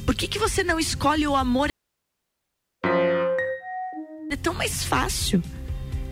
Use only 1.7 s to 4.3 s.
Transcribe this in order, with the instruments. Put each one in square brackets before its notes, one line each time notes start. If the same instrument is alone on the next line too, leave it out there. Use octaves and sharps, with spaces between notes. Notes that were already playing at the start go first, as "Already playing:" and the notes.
[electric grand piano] F#2 F3 B6 [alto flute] C5
[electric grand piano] A#6
[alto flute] F#5
D#4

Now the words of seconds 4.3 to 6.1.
É tão mais fácil.